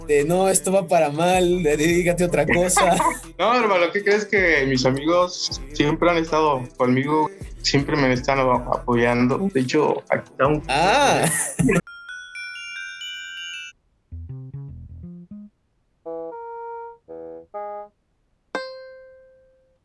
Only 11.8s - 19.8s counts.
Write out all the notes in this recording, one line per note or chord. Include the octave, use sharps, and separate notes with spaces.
F6
F#6
D7
F7
G6
F#7
F7
E7
E2
C3
C#3
E1
E1
F3
G#3
E3
A#4
E2
G#3
C5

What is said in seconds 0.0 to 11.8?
De, no, esto va para mal, dedícate otra cosa. No, hermano, ¿qué crees que mis amigos siempre han estado conmigo? Siempre me están apoyando. De hecho, aquí está un. ¡Ah!